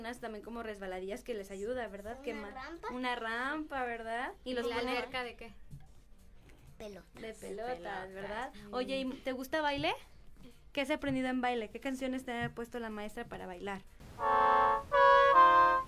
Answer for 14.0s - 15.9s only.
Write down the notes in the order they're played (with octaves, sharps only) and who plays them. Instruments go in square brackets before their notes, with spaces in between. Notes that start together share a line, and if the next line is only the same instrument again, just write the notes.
[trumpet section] A#3 C4 A4 C#5
B4 C#5
D#4 F4 C5 C6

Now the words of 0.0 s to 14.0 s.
unas también como resbaladillas que les ayuda, ¿verdad? ¿Qué ¿Una más? rampa? Una rampa, ¿verdad? Y los ¿La pone alberca de qué? Pelota. de pelotas, pelotas, ¿verdad? Oye, ¿y ¿te gusta baile? ¿Qué has aprendido en baile? ¿Qué canciones te ha puesto la maestra para bailar?